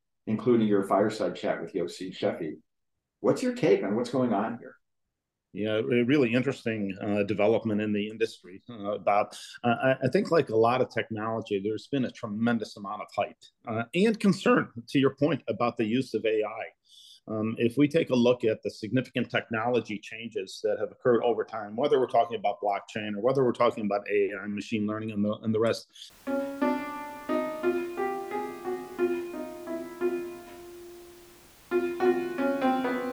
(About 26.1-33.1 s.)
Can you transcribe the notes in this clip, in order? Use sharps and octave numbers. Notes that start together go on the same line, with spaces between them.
C#4
D4
D#4
F4
G4
G#4
F#4
F4
D#4
E4
F4
F4
F#4
F4
C#4
C4
B3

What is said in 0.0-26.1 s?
including your fireside chat with Yossi Sheffi. What's your take on what's going on here? Yeah, a really interesting uh, development in the industry, uh, Bob. Uh, I think, like a lot of technology, there's been a tremendous amount of hype uh, and concern, to your point, about the use of AI. Um, if we take a look at the significant technology changes that have occurred over time, whether we're talking about blockchain or whether we're talking about AI, machine learning, and the, and the rest,